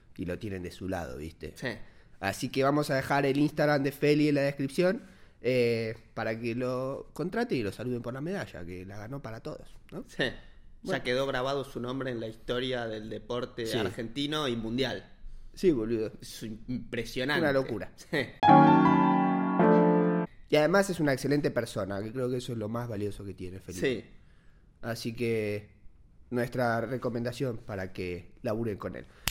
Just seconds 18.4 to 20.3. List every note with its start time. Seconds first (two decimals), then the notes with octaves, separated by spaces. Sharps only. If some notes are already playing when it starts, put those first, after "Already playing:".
18.43 G#5
18.48 D#3 F#3 A#3 C#4 G5
18.67 A5
18.85 B5
19.59 F3 A3 D4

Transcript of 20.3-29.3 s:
Y además es una excelente persona, que creo que eso es lo más valioso que tiene Feli. Sí. Así que nuestra recomendación para que laburen con él.